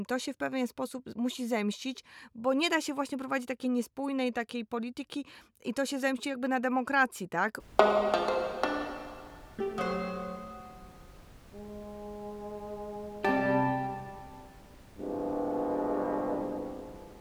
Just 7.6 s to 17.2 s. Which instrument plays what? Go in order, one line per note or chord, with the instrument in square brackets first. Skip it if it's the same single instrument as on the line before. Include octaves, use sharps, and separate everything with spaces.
[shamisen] G#3
F3
C5
D4
[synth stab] A3 G4
[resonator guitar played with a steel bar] F#3 C5 [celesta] C#5 D#6
[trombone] G#3
[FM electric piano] C3 A5 [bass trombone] G3 [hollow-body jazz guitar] G4
[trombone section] C2 G2 B2 F3 G#3